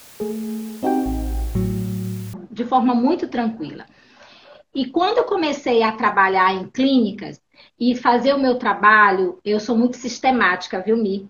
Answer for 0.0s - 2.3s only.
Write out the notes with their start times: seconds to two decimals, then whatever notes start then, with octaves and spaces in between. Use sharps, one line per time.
0.20 A3 G#4
0.83 C4 D#4 F#4 G4 G5
1.06 A1
1.55 A2 F#3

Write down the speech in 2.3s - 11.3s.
de forma muito tranquila. E quando eu comecei a trabalhar em clínicas e fazer o meu trabalho, eu sou muito sistemática, viu, Mi?